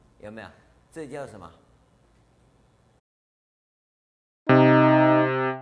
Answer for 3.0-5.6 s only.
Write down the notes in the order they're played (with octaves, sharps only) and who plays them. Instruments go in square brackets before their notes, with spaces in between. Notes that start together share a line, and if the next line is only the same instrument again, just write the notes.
[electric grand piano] C3 [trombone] D#4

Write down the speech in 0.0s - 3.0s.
有没有？这叫什么？